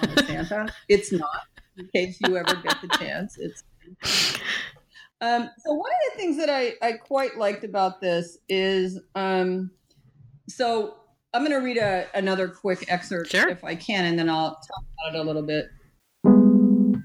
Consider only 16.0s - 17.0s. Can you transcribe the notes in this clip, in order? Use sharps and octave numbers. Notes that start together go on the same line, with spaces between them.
G3 G#3 B3